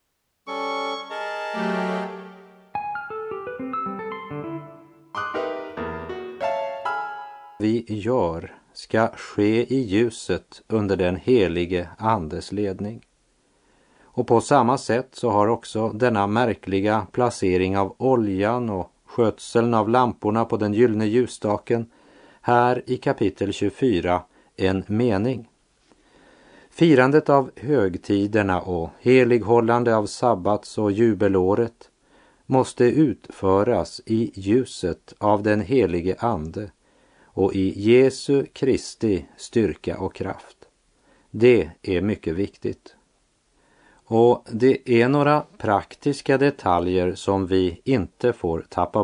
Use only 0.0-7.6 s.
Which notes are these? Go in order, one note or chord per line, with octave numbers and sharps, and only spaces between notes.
G3 C#4 A4 C#6
G#4 A#4 D#5 A5
F#3 A3 G4
G#5
F6
A4
G4
B4
C4
E6
G3
A4
C6
D3
E4
C6 D6 D#6 F#6
D#4 G4 A#4 B4 E5
E2 A#3
F#4
C#5 E5 F5 A5
G#5 B5 E6 F6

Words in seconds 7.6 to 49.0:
vi gör ska ske i ljuset under den helige Andes ledning. Och på samma sätt så har också denna märkliga placering av oljan och skötseln av lamporna på den gyllene ljusstaken här i kapitel 24 en mening. Firandet av högtiderna och helighållande av sabbats och jubelåret måste utföras i ljuset av den helige Ande och i Jesu Kristi styrka och kraft. Det är mycket viktigt. Och det är några praktiska detaljer som vi inte får tappa